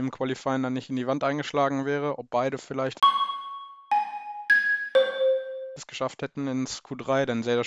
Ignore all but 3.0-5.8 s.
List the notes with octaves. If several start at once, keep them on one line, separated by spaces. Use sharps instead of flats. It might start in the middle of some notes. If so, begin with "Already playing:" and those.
C#6
G#5
G#6
C5